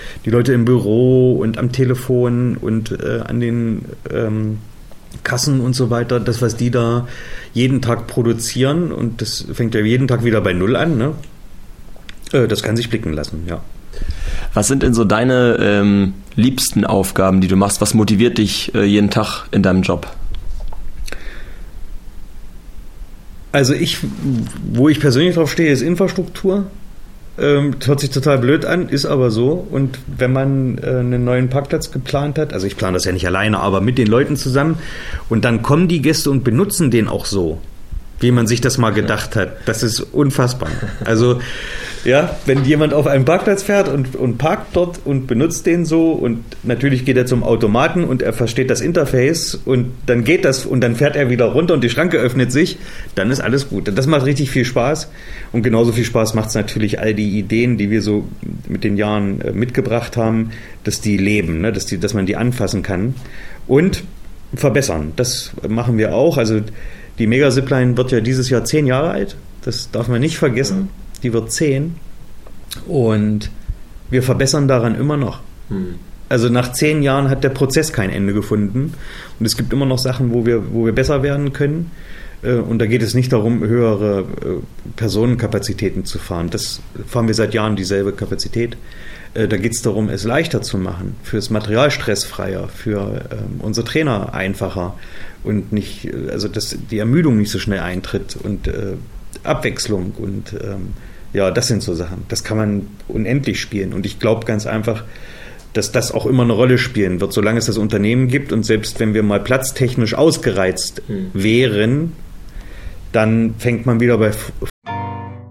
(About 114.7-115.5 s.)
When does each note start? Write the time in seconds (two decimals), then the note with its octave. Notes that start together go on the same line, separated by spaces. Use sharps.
114.86 G2 B2 F4 A#4